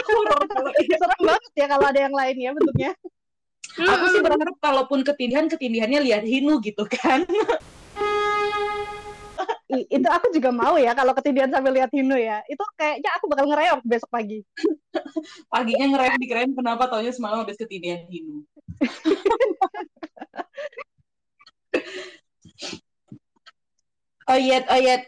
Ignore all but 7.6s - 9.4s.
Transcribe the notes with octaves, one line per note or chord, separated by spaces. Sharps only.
G#4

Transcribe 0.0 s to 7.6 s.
Serem banget ya kalau ada yang lain ya bentuknya. Aku sih berharap kalaupun ketindihan, ketindihannya lihat hinu gitu kan.